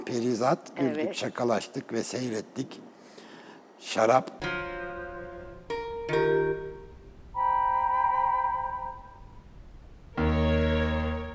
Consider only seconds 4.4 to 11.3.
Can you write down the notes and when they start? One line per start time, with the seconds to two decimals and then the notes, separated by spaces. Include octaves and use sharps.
4.42 F3 F#3
5.70 A#4
6.09 D#3 F4 G4 A#4
7.35 C5 G5 A#5 B5
10.17 D#2 A#4 C#5